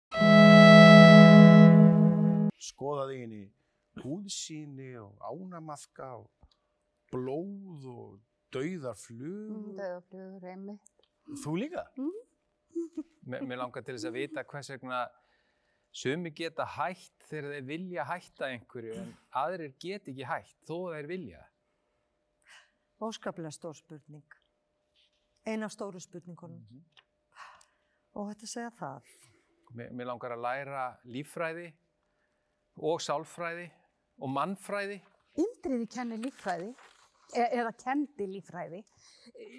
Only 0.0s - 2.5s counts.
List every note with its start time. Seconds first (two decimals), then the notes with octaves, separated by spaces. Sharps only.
0.18 E3 G#3 E5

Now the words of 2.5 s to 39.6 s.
skoðaði inn í húðsýni og ánamaðka og blóð og dauðar flug. Döðaflugur, einmitt. Þú líka? Mér, mér langar til þess að vita hvers vegna sumi geta hætt þegar þeir vilja hætta einhverju en aðrir get ekki hætt þó þeir vilja. Óskaplega stór spurning. Ein af stóru spurningunum. Og þetta segja það. Mér, mér langar að læra líffræði og sálfræði og mannfræði. Indriði kennir líffræði, e eða kendi líffræði.